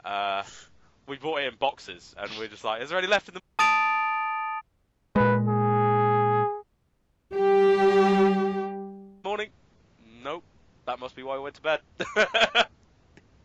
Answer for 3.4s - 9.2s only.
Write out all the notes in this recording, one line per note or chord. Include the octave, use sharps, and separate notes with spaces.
A5 D#6 A6 D7 F7
A#2 G#3 B4
G#4
G3 G4